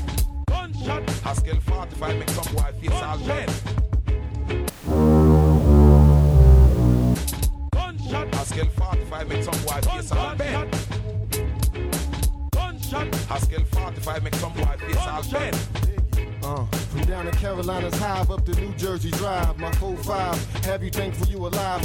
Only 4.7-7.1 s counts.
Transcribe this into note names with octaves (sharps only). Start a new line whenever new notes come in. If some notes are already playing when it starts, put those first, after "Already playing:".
D#2
D2
C2
B1